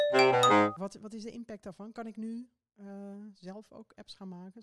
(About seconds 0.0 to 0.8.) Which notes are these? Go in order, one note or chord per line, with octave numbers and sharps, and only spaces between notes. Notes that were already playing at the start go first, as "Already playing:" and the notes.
Already playing: D5
C3
G5
B2
D#6
G#2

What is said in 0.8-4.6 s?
wat, wat is de impact daarvan? Kan ik nu uh, zelf ook apps gaan maken